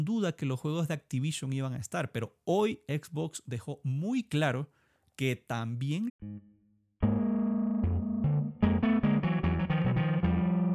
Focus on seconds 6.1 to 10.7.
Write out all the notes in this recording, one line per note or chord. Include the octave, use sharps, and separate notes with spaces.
G#2
G#2 G#3 A#3
F2
D3
F2 G#3 A#3
A3 B3
D3 G#3 A#3
E3 F#3
E2 E3 F#3
F#3
D#3 F3
B2 F#3
D#3 F3
E2 F3 G3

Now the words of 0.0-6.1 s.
duda que los juegos de Activision iban a estar, pero hoy Xbox dejó muy claro que también